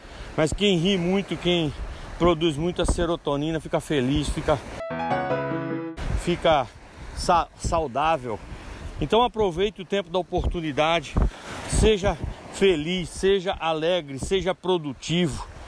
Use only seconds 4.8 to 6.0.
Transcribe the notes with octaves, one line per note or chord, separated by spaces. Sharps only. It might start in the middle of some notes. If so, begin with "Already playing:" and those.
Already playing: E5
E2
G#5
C#2 C#5 F#5
C#3 B4 E5
E3
E3